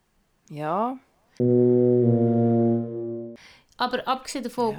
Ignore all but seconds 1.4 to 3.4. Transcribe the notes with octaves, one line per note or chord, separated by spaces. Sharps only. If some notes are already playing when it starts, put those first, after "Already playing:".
Already playing: B2
A#2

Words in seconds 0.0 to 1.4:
ja,